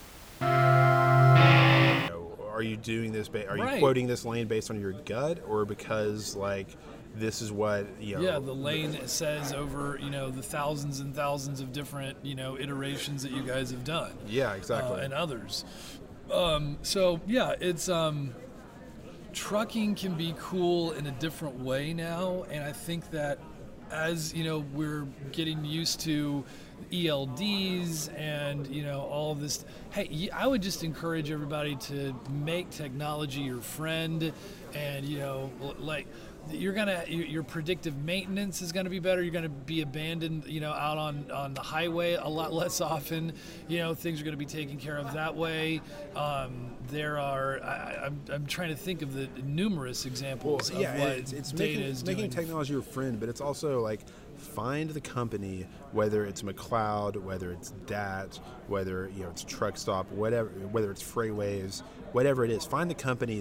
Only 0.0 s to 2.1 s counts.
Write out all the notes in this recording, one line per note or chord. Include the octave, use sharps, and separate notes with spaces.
C3 F4 E5 C6
E3 C#4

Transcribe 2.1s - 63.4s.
know, are you doing this? Ba- are you Right. quoting this lane based on your gut or because like this is what you know? Yeah, the lane says over you know the thousands and thousands of different you know iterations that you guys have done. Yeah, uh, exactly. and others. Um, so yeah, it's um, trucking can be cool in a different way now, and I think that as you know we're getting used to ELDs and you know all this. Hey, I would just encourage everybody to make technology your friend, and you know like you're gonna your your predictive maintenance is gonna be better. You're gonna be abandoned, you know, out on on the highway a lot less often. You know, things are gonna be taken care of that way. Um, there are I, I- I'm I'm trying to think of the numerous Well, examples of yeah, what it's, it's data making, is making technology your friend, but it's also like find the company, whether it's McLeod, whether it's DAT, whether you know it's Truck Stop, whatever, whether it's FreightWaves, whatever it is. Find the company